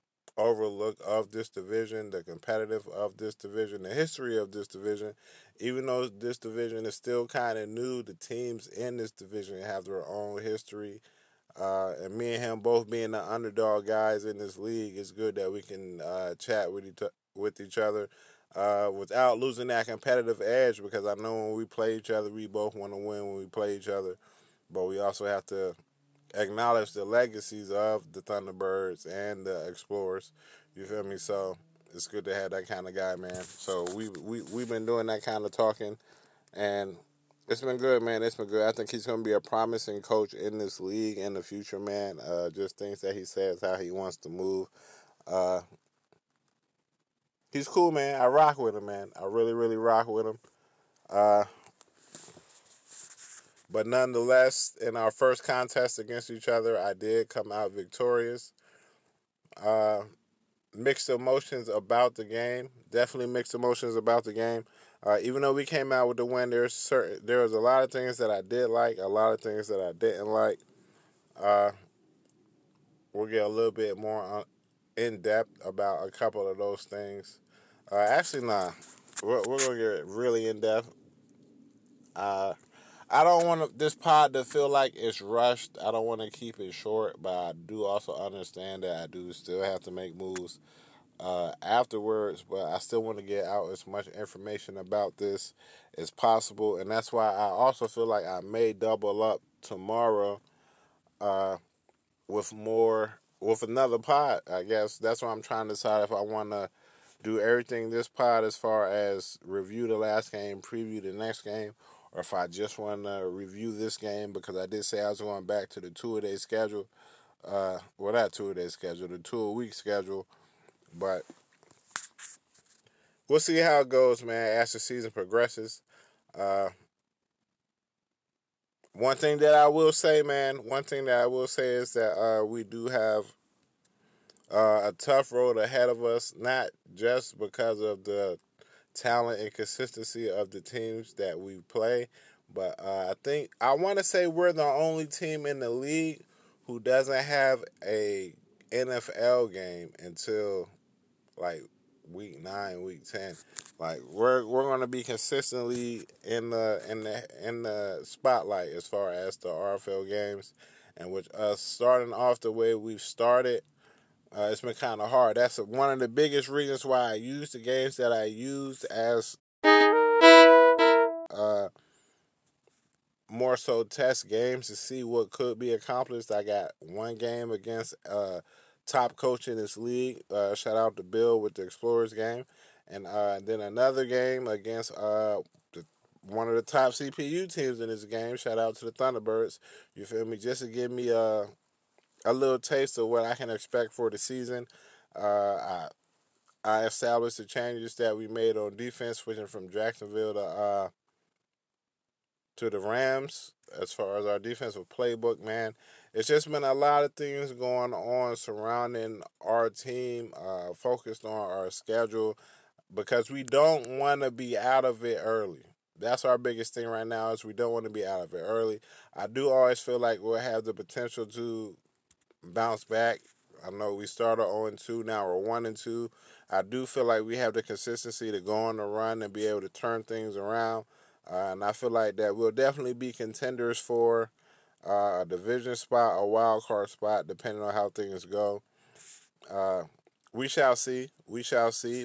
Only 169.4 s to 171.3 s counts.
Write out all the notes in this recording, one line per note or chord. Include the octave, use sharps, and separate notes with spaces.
D#4 G#4
A#4
E4 B4
E4 A#4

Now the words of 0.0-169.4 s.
overlook of this division, the competitive of this division, the history of this division. Even though this division is still kind of new, the teams in this division have their own history. Uh, and me and him both being the underdog guys in this league, it's good that we can uh, chat with each, with each other uh, without losing that competitive edge. Because I know when we play each other, we both want to win when we play each other, but we also have to acknowledge the legacies of the Thunderbirds and the Explorers. You feel me? So it's good to have that kind of guy, man. So we we we've been doing that kind of talking, and it's been good, man. It's been good. I think he's going to be a promising coach in this league in the future, man. Uh, just things that he says, how he wants to move. Uh, he's cool, man. I rock with him, man. I really, really rock with him. Uh, but nonetheless, in our first contest against each other, I did come out victorious. Uh, mixed emotions about the game. Definitely mixed emotions about the game. Uh, even though we came out with the win, there's certain there was a lot of things that I did like, a lot of things that I didn't like. Uh, we'll get a little bit more in depth about a couple of those things. Uh, actually, nah, we're, we're gonna get really in depth. I don't want this pod to feel like it's rushed. I don't want to keep it short, but I do also understand that I do still have to make moves uh, afterwards. But I still want to get out as much information about this as possible, and that's why I also feel like I may double up tomorrow uh, with more with another pod. I guess that's why I'm trying to decide if I want to do everything this pod as far as review the last game, preview the next game, or if I just want to review this game because I did say I was going back to the two a day schedule. Uh, well, not two a day schedule, the two a week schedule. But we'll see how it goes, man, as the season progresses. Uh, one thing that I will say, man, one thing that I will say is that uh, we do have uh, a tough road ahead of us, not just because of the talent and consistency of the teams that we play. But uh, I think I want to say we're the only team in the league who doesn't have a NFL game until like week nine, week ten. Like we're we're gonna be consistently in the in the in the spotlight as far as the RFL games, and with us starting off the way we've started, uh, it's been kind of hard. That's one of the biggest reasons why I use the games that I used as